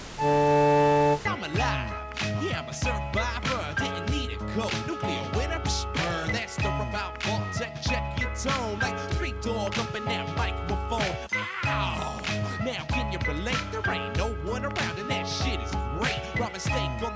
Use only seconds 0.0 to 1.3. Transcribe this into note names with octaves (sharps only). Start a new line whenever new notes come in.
D3 A5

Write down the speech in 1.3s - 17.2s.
I'm alive. Yeah, I'm a survivor, didn't need a coat. Nuclear winter, psh. That's the about. Check, check your tone. Like street dog up in that microphone. Ow! Now, can you relate? There ain't no one around, and that shit is great. Ramen steak on